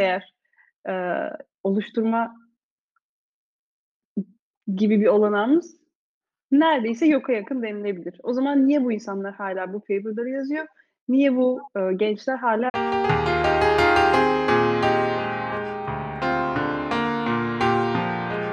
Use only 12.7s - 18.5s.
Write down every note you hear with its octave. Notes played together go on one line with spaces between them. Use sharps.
A#3 G4
G4
G#4
D#2 G4
F4
D#4 G4
G#4
D#3 F4
G4
C4 G#4
A#2 G#4
D#4 G4
G#3
G#3
D2
C4 F4
D3
A#3
A#2
A#2 G4
F3
G#3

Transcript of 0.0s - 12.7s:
değer eee, oluşturma gibi bir olanağımız neredeyse yoka yakın denilebilir. O zaman niye bu insanlar hala bu paper'ları yazıyor? Niye bu e, gençler hala